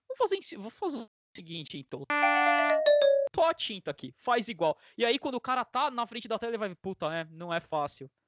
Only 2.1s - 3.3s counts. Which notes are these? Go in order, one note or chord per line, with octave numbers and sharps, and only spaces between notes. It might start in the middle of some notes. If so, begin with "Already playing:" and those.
Already playing: D4
F5 G5
F#5
F5
E5
D#5
D5
C#5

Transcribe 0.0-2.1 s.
Vou fazer, vou fazer o seguinte, então.